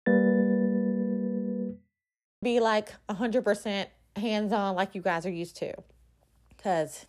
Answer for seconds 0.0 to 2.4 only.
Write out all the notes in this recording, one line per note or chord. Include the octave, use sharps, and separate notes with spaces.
G3 A#3 B4 A6